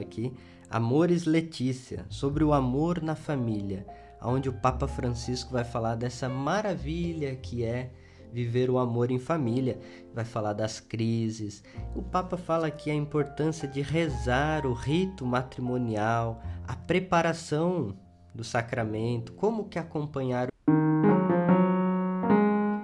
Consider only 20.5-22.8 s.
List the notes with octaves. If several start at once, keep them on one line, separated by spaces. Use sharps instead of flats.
D#3
G#3
F#3
F3
F#3
A#3
G#3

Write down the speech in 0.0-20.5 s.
aqui, Amores Letícia, sobre o amor na família, onde o Papa Francisco vai falar dessa maravilha que é viver o amor em família, vai falar das crises. O Papa fala aqui a importância de rezar o rito matrimonial, a preparação do sacramento, como que acompanhar